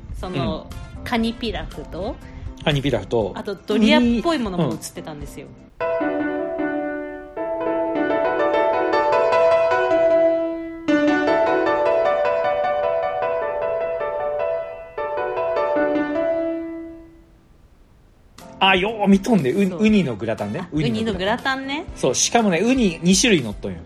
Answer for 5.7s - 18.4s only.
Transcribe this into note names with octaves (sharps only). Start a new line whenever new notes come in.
B4 E5
D4 F#4
D4 F#4
E4
D4 F#4
E4 A4
B4
E4 A4
D4 F#4
E4 A4
F#4 B4
A4 D5
E4 A4
F#4 B4
A4 D5
B4 E5
B4 E5
B4 E5
F#4 B4
E4
E4
D4
D4 F#4
E4 A4
F#4 B4
A4 D5
B4 E5
D5 F#5
B4 E5
D5 F#5
D5 F#5
B4 E5
D5 F#5
B4 E5
A4 D5
B4 E5
B4 E5
A4 D5
D5 F#5
B4 E5
A4 D5
F#4 B4
B4 E5
A4 D5
D4 F#4
D4
E4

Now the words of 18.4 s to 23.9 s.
あ、よう見とんで、ウそうウニのグラタンねあ。ウニのグラタンねそう、しかもね、ウニ2種類乗っとんよ。